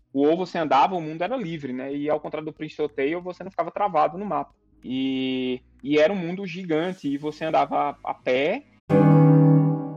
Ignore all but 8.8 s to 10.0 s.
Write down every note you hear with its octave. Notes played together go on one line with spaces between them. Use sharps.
D#3 G3 B3 C#4 D4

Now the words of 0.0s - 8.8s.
O WoW você andava, o mundo era livre, né? E ao contrário do Prince of Tale, você não ficava travado no mapa. E, e era um mundo gigante, e você andava a, pé,